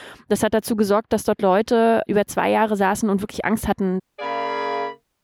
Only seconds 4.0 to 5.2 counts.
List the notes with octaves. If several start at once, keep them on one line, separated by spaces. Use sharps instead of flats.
C#3 A#3 G#4 D5 F5 B5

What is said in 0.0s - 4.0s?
Das hat dazu gesorgt, dass dort Leute über zwei Jahre saßen und wirklich Angst hatten,